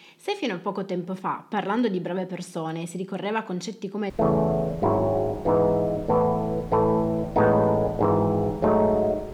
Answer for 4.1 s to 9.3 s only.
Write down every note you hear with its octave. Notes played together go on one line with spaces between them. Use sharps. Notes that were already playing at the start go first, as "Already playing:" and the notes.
E2 C#3 E3 A3
G#1 G#2 F#3 C#4 E4
G#2 E3 B3 D#4
A2 E3 B3
A2 E3 A3
A1 A2 G#3 B3 D#4
G#1 G#2 E3
G#2 F#3 A3 D#4